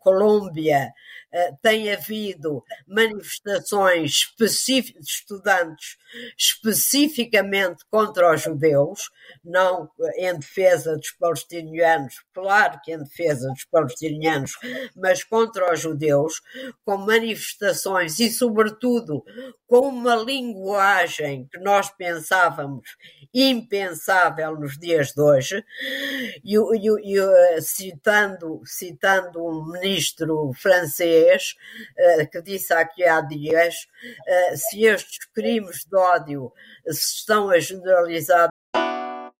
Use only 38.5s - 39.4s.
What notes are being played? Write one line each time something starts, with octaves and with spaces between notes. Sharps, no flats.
B3 D4 E4 F#4